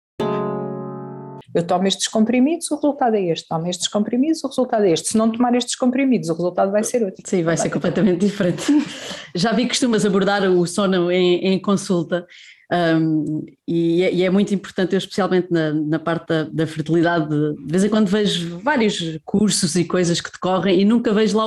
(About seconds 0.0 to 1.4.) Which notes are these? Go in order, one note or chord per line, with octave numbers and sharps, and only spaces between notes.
C#3 F#3 G#3 A3